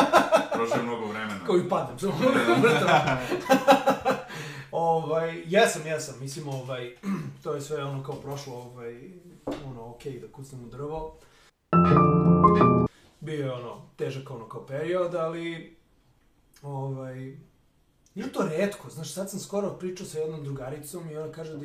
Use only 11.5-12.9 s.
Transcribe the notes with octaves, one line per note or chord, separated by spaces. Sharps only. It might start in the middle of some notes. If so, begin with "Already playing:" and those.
F2 E6
D#6
D3
D6
F2
F2
G#3 C6
B2 D6